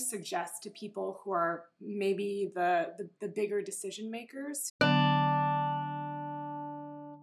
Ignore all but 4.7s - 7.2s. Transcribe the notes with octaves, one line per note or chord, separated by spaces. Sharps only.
D3 F#3 B3 D4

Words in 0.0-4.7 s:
suggest to people who are maybe the, the the bigger decision makers